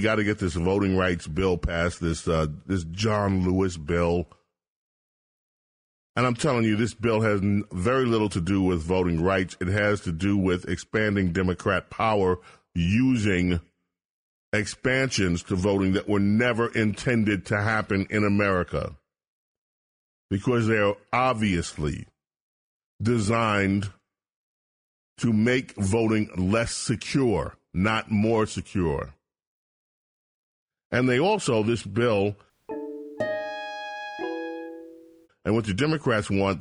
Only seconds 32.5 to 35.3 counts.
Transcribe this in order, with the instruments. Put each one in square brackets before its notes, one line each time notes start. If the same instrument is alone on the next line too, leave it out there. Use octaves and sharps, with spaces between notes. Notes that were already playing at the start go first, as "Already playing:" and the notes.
[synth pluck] D4 D#4 A4
[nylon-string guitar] D#5 [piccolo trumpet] G#5
[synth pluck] E4 F#4 B4